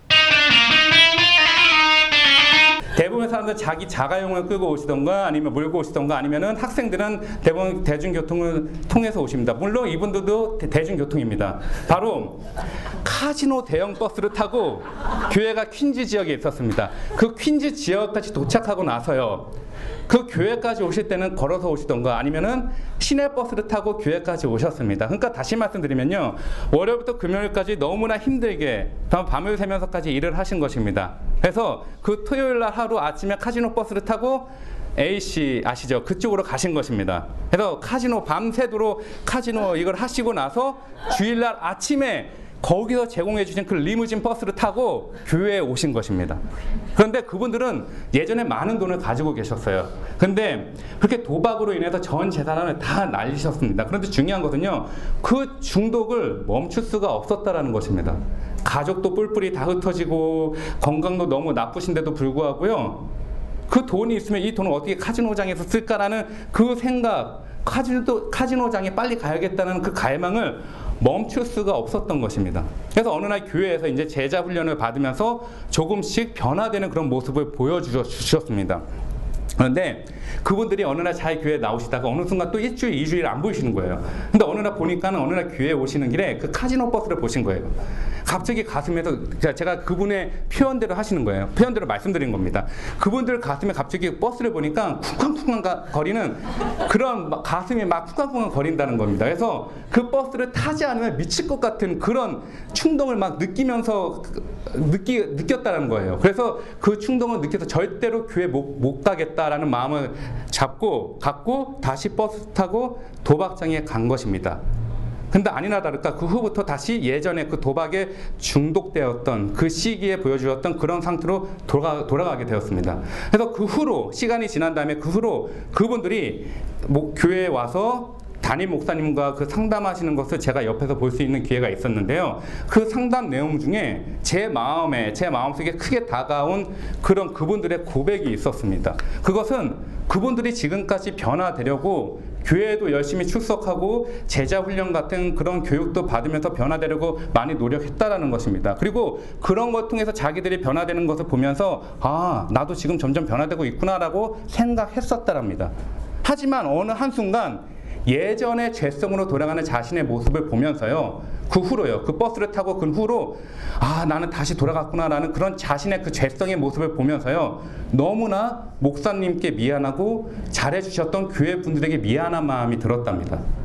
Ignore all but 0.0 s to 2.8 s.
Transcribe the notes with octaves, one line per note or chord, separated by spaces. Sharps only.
D#4
D4
A#3
D#4
E4
F4
D#4
E4
F4
E4
D#4
D4
C#4
D4
D#4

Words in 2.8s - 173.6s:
대부분 사람들 자기 자가용을 끌고 오시던가 아니면 몰고 오시던가 아니면은 학생들은 대부분 대중교통을 통해서 오십니다. 물론 이분들도 대, 중교통입니다 바로 카지노 대형 버스를 타고 교회가 퀸즈 지역에 있었습니다. 그 퀸즈 지역까지 도착하고 나서요. 그 교회까지 오실 때는 걸어서 오시던가 아니면은 시내 버스를 타고 교회까지 오셨습니다. 그러니까 다시 말씀드리면요. 월요일부터 금요일까지 너무나 힘들게 밤을 새면서까지 일을 하신 것입니다. 그래서 그 토요일 날 하루 아침에 카지노 버스를 타고 A씨 아시죠? 그쪽으로 가신 것입니다. 그래서 카지노 밤새도록 카지노 이걸 하시고 나서 주일날 아침에 거기서 제공해 주신 그 리무진 버스를 타고 교회에 오신 것입니다. 그런데 그분들은 예전에 많은 돈을 가지고 계셨어요. 근데 그렇게 도박으로 인해서 전 재산을 다 날리셨습니다. 그런데 중요한 것은요. 그 중독을 멈출 수가 없었다라는 것입니다. 가족도 뿔뿔이 다 흩어지고 건강도 너무 나쁘신데도 불구하고요. 그 돈이 있으면 이 돈을 어떻게 카지노장에서 쓸까라는 그 생각, 카지노, 카지노장에 빨리 가야겠다는 그 갈망을 멈출 수가 없었던 것입니다. 그래서 어느 날 교회에서 이제 제자 훈련을 받으면서 조금씩 변화되는 그런 모습을 보여주셨습니다. 그런데 그분들이 어느 날 잘 교회 나오시다가 어느 순간 또 일주일, 이주일 안 보이시는 거예요. 근데 어느 날 보니까는 어느 날 교회에 오시는 길에 그 카지노 버스를 보신 거예요. 갑자기 가슴에서 제가 그분의 표현대로 하시는 거예요. 표현대로 말씀드린 겁니다. 그분들 가슴에 갑자기 버스를 보니까 쿵쾅쿵쾅 거리는 그런 가슴이 막 쿵쾅쿵쾅 거린다는 겁니다. 그래서 그 버스를 타지 않으면 미칠 것 같은 그런 충동을 막 느끼면서 느끼, 느꼈다는 거예요. 그래서 그 충동을 느껴서 절대로 교회 못, 못 가겠다라는 마음을 잡고 갖고 다시 버스 타고 도박장에 간 것입니다. 근데 아니나 다를까 그 후부터 다시 예전에 그 도박에 중독되었던 그 시기에 보여주었던 그런 상태로 돌아가, 돌아가게 되었습니다. 그래서 그 후로 시간이 지난 다음에 그 후로 그분들이 뭐 교회에 와서 담임 목사님과 그 상담하시는 것을 제가 옆에서 볼 수 있는 기회가 있었는데요. 그 상담 내용 중에 제 마음에, 제 마음속에 크게 다가온 그런 그분들의 고백이 있었습니다. 그것은 그분들이 지금까지 변화되려고 교회에도 열심히 출석하고 제자 훈련 같은 그런 교육도 받으면서 변화되려고 많이 노력했다라는 것입니다. 그리고 그런 것 통해서 자기들이 변화되는 것을 보면서 아, 나도 지금 점점 변화되고 있구나라고 생각했었다랍니다. 하지만 어느 한순간 예전의 죄성으로 돌아가는 자신의 모습을 보면서요. 그 후로요. 그 버스를 타고 그 후로 아, 나는 다시 돌아갔구나라는 그런 자신의 그 죄성의 모습을 보면서요. 너무나 목사님께 미안하고 잘해 주셨던 교회 분들에게 미안한 마음이 들었답니다.